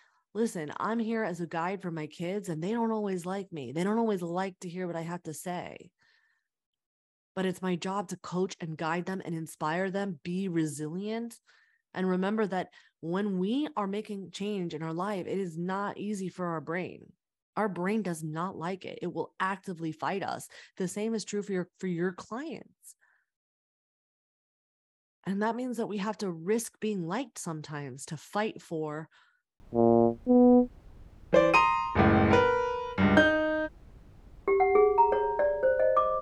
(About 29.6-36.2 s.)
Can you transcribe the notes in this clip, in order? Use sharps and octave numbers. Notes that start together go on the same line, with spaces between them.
A#2
B3
E3 C5 D5
A#5 C6 D#6 D#7
F#1 C#2 A2
A#4 B4
C#2 G2
D#4 G6
G4
F#5
G#4
A#5
C#5
D5
C5
D#5
D6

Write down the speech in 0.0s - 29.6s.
listen, I'm here as a guide for my kids, and they don't always like me. They don't always like to hear what I have to say. But it's my job to coach and guide them and inspire them, be resilient. And remember that when we are making change in our life, it is not easy for our brain. Our brain does not like it. It will actively fight us. The same is true for your for your clients. And that means that we have to risk being liked sometimes to fight for